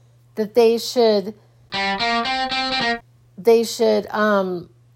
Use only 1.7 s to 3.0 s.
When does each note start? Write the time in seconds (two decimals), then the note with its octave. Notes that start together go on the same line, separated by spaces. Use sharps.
1.74 G3
2.00 A#3
2.25 C4
2.51 C4
2.72 C4
2.81 A#3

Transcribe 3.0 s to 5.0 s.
they should um,